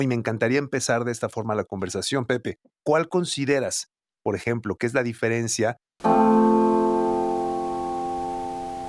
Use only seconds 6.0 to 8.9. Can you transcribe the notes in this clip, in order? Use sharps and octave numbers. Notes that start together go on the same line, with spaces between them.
F3 A3 C4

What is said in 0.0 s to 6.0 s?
Y me encantaría empezar de esta forma la conversación, Pepe. ¿Cuál consideras, por ejemplo, que es la diferencia